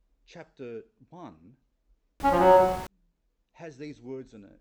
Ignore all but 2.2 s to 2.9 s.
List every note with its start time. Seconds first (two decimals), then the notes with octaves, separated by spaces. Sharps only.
2.24 C#4
2.32 F3
2.40 F#3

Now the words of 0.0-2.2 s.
chapter 1